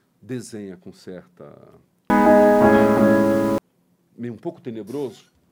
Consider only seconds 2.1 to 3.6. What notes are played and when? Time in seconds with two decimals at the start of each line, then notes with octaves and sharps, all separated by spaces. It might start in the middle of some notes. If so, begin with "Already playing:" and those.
Already playing: G#3 B3 D#4 G#4
2.26 G#3 B3 D#4 G#4
2.60 A2 G#3 C#4 E4 G#4
2.97 A2 G#3 C#4 E4 G#4